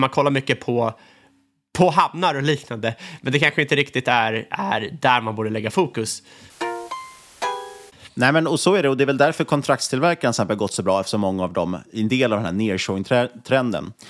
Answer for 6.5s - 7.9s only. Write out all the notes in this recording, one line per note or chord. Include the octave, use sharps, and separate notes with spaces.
F4 A#4
C6
G4 G#4 B4 G#5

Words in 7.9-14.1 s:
Nej, men och så är det. Och det är väl därför kontraktstillverkaren har gått så bra, eftersom många av dem är en del av den här nearshoring-trenden.